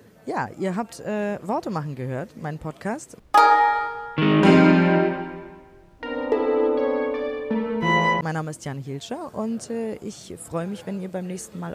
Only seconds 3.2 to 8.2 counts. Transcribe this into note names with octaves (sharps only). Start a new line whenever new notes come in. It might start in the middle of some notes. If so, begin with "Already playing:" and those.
G#4 A#4
D#3 G#3
F3 G3 C4 D#4
B3 C4 D4 A#4
E4 A4
C#5
D5
A3 A#4
E2 E3 F3 F4 B5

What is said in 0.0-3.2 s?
ja, ihr habt äh, Worte machen gehört, meinen Podcast.